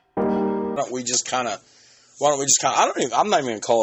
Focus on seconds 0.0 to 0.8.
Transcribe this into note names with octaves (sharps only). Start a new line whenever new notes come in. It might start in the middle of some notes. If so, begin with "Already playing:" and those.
G3 A#3 D#4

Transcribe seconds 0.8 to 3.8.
don't we just kind of, why don't we just kind of, I don't even, I'm not even going to call